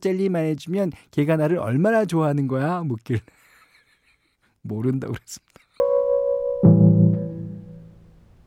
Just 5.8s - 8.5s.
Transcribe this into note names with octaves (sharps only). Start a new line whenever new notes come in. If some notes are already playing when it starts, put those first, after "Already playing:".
Already playing: B4 C#5
A2 E3 G3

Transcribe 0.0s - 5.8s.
젤리만 해주면 걔가 나를 얼마나 좋아하는 거야? 묻길. 모른다고 그랬습니다.